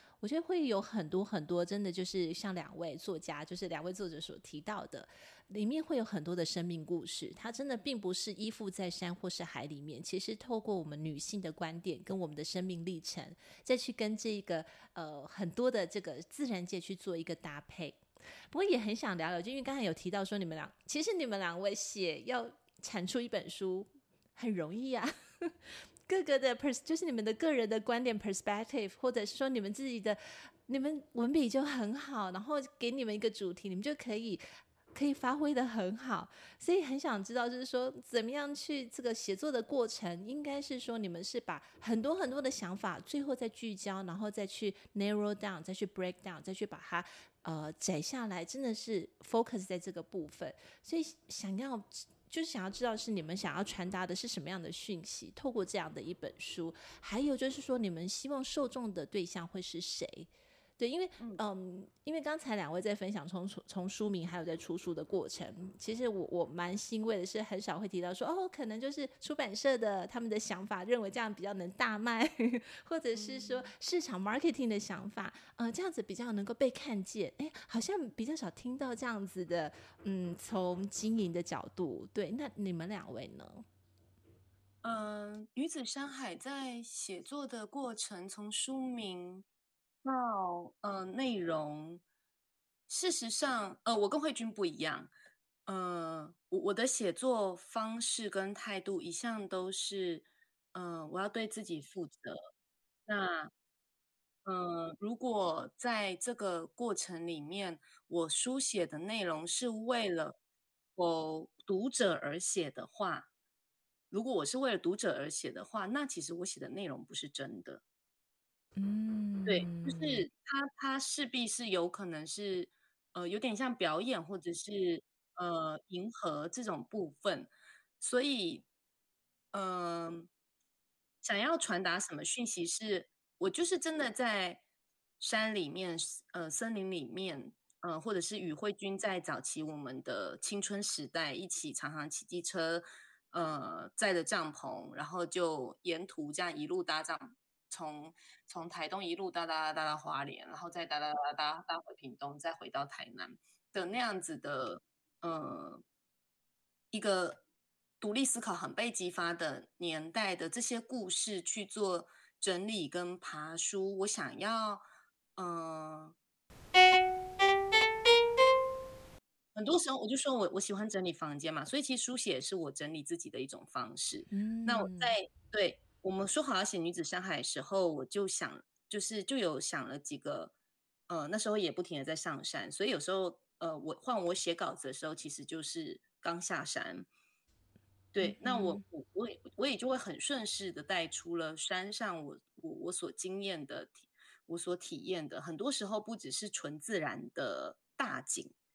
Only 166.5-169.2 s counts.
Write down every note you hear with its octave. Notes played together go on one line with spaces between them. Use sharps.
F#4
G4
A4
A#4
C5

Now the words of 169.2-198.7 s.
很多时候我就说我我喜欢整理房间嘛，所以其实书写是我整理自己的一种方式。嗯，那我在对我们说好要写女子山海的时候，我就想。就是就有想了几个，呃，那时候也不停的在上山，所以有时候，呃，我换我写稿子的时候，其实就是刚下山。对，嗯、那我我我也我也就会很顺势的带出了山上我我我所经验的，我所体验的，很多时候不只是纯自然的大景